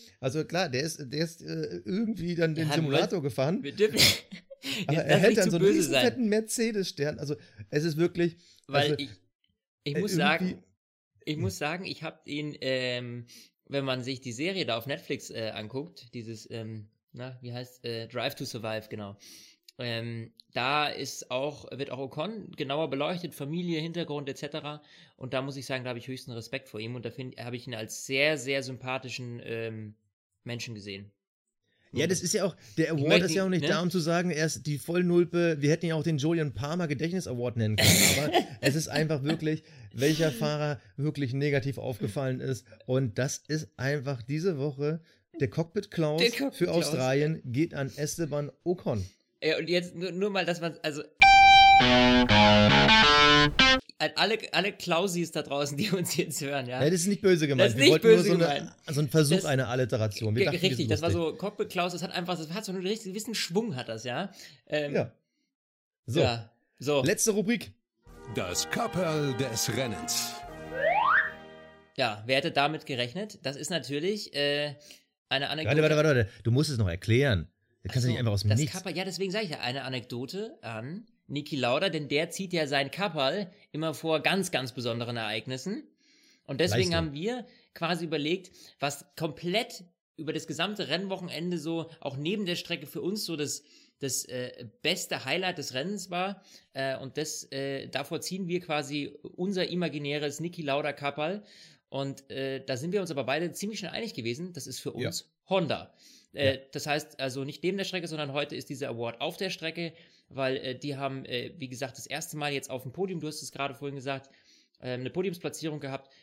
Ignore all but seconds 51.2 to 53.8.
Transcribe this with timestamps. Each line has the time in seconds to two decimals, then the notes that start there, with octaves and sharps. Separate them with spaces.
51.23 G5
51.80 B2
52.30 G#2
52.69 C#2
52.89 A3
53.03 D3
53.60 C4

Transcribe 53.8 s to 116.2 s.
alle, alle Klausis da draußen, die uns jetzt hören, ja. Ja, das ist nicht böse gemeint. Das ist nicht Wir wollten nur so, eine, so einen Versuch das, einer Alliteration. Wir dachten, richtig, das war so, Cockpit Klaus, das hat einfach, das hat so einen richtig gewissen Schwung, hat das, ja. Ähm, ja. So. Ja, so. Letzte Rubrik. Das Kapperl des Rennens. Ja, wer hätte damit gerechnet? Das ist natürlich äh, eine Anekdote. Warte, warte, warte, du musst es noch erklären. Das kannst so, du nicht einfach aus dem das Nichts. Kapperl, ja, deswegen sage ich ja eine Anekdote an Niki Lauda, denn der zieht ja sein Kapperl immer vor ganz, ganz besonderen Ereignissen. Und deswegen Leistung. haben wir quasi überlegt, was komplett über das gesamte Rennwochenende so, auch neben der Strecke für uns so das, das äh, beste Highlight des Rennens war. Äh, und das, äh, davor ziehen wir quasi unser imaginäres Niki Lauda Kapperl. Und äh, da sind wir uns aber beide ziemlich schnell einig gewesen, das ist für uns ja. Honda. Äh. Das heißt also nicht neben der Strecke, sondern heute ist dieser Award auf der Strecke, weil äh, die haben, äh, wie gesagt, das erste Mal jetzt auf dem Podium, du hast es gerade vorhin gesagt, äh, eine Podiumsplatzierung gehabt.